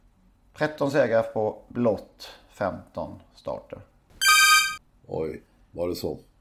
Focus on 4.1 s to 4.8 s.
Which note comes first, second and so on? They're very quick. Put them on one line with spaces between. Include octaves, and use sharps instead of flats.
G6 D7 D#6